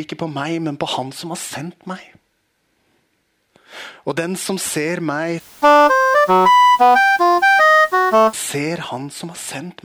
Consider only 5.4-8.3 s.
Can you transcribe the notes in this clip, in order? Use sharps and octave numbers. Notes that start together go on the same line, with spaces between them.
D4
C5
D5
F#3
B5
B3
G5
F4
G5
D#5
F#4
A3